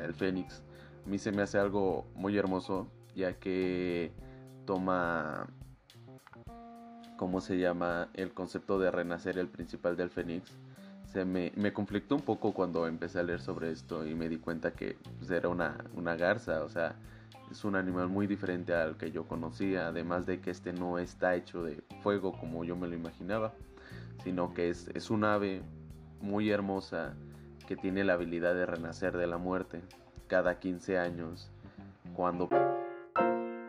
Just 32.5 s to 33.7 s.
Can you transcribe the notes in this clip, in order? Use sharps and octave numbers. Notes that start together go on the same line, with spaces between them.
F4 G4 G#4 C#5 D5 F5
A#3 F4 C5 F5 A#5 E6